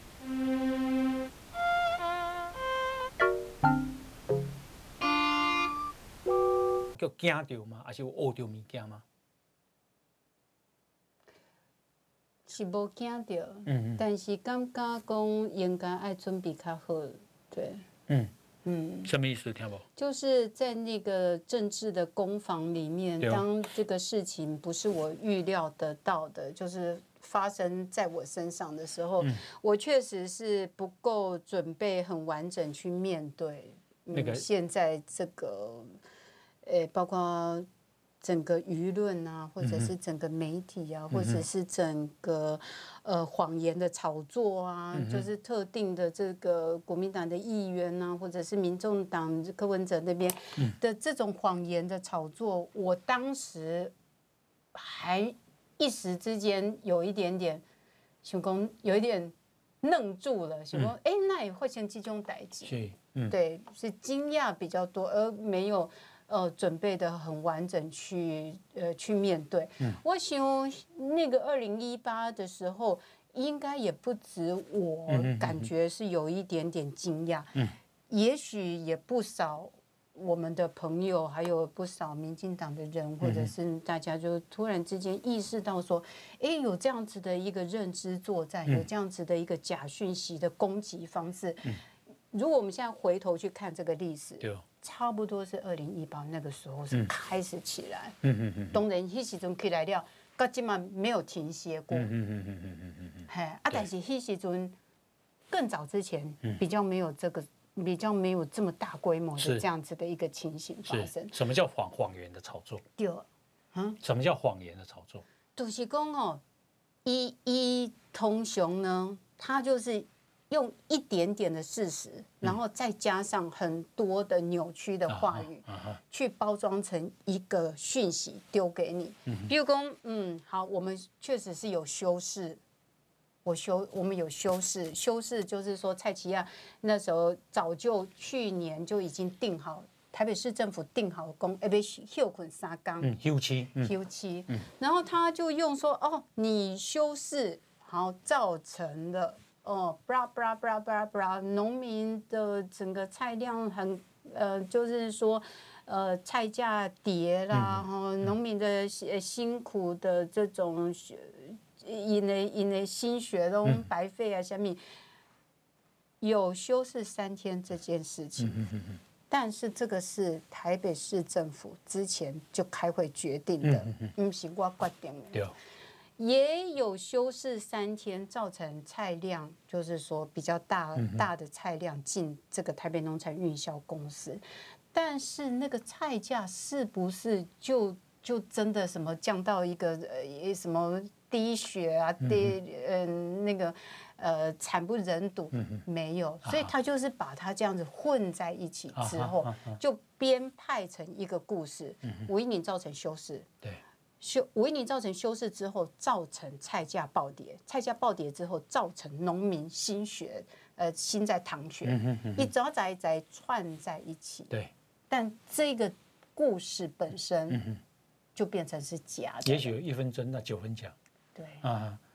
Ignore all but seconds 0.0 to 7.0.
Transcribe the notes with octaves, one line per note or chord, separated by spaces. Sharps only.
C4
F5
F4
C5
F#4 A#4 D5 E5
G1 C4 D4 F6
C#3 F3
D4 F4 D6
F#4 B4 G5 D6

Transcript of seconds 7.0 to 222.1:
叫惊到吗？还是有学到物件吗？是无惊到，嗯嗯，但是感觉讲应该爱准备较好，对，嗯嗯，什么意思？听不？就是在那个政治的攻防里面，当这个事情不是我预料得到的，就是发生在我身上的时候，嗯、我确实是不够准备很完整去面对。嗯、那个现在这个，呃，包括。整个舆论啊，或者是整个媒体啊，嗯、或者是整个呃谎言的炒作啊，嗯、就是特定的这个国民党的议员啊，或者是民众党柯文哲那边的这种谎言的炒作，嗯、我当时还一时之间有一点点想说，有一点愣住了，想说，哎、嗯，那也会像这种代志，嗯，对，是惊讶比较多，而没有。呃，准备的很完整去呃去面对。嗯、我想那个二零一八的时候，应该也不止我感觉是有一点点惊讶。嗯，也许也不少我们的朋友，还有不少民进党的人，或者是大家就突然之间意识到说，哎，有这样子的一个认知作战，有这样子的一个假讯息的攻击方式。嗯，如果我们现在回头去看这个历史，对。差不多是二零一八那个时候是开始起来，嗯嗯嗯，当然迄时阵起来了，到今嘛没有停歇过，嗯嗯嗯嗯嗯嗯嗯，嘿，啊，但是迄时阵更早之前比较没有这个，比较没有这么大规模的这样子的一个情形发生。什么叫谎谎言的炒作？对，嗯，什么叫谎言的炒作？就是讲哦，一一通雄呢，他就是。用一点点的事实，然后再加上很多的扭曲的话语，去包装成一个讯息丢给你。比如说，嗯，好，我们确实是有修饰，我修，我们有修饰，修饰就是说，蔡奇亚那时候早就去年就已经定好，台北市政府定好工，哎，不是休困沙岗，嗯，休期，休期，然后他就用说，哦，你修饰，好，造成了。哦，布拉布拉布拉布拉布拉，农民的整个菜量很，呃，就是说，呃，菜价跌啦，哈、嗯，农民的辛苦的这种血，因为因为心血都白费啊，下面、嗯、有休市三天这件事情，但是这个是台北市政府之前就开会决定的，不是我决定的。也有休市三天，造成菜量就是说比较大大的菜量进这个台北农产运销公司，但是那个菜价是不是就就真的什么降到一个呃什么低血啊低嗯那个呃惨不忍睹？没有，所以他就是把它这样子混在一起之后，就编派成一个故事，无一年造成休市。对。修为你造成修饰之后，造成菜价暴跌，菜价暴跌之后，造成农民心血，呃，心在淌血，一早仔仔串在一起。对，但这个故事本身就变成是假的。也许有一分真，那九分假。对啊，